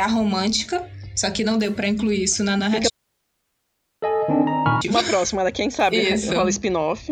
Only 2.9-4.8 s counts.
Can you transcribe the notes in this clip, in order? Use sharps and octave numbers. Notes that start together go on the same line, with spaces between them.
A4 D#5 G#5
D#3 C4 D4
A#5
A#2 D#3 G#5 B5 C#6 F6